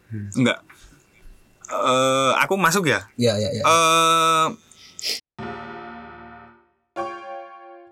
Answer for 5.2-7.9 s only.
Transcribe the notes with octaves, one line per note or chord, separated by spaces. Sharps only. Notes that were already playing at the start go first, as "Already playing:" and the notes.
A#1 D#2
F4 C#5 G5 C#6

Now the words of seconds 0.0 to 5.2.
Enggak. Eh aku masuk ya. Ya ya ya. eh